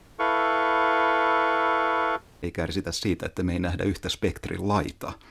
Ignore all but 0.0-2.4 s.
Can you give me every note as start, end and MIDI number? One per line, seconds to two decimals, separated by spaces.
0.19 2.15 64
0.19 2.15 69
0.19 2.15 71
0.19 2.15 77
0.19 2.15 85